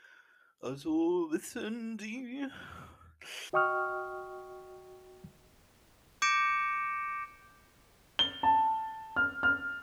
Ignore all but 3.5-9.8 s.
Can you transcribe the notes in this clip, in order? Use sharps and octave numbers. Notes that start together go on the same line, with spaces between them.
F#4 D#5 G5 C#6 D#6 F6
D6 G6 A#6 C#7 D7 E7
G7
A5
F6
F6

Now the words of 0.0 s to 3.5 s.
also wissen Sie,